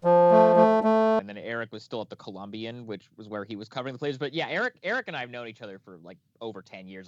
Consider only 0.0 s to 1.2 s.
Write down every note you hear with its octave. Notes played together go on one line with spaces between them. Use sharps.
F3
A3
A3
A3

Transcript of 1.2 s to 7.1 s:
And then Eric was still at the Columbian, which was where he was covering the Blazers. But yeah, Eric Eric and I have known each other for like over 10 years.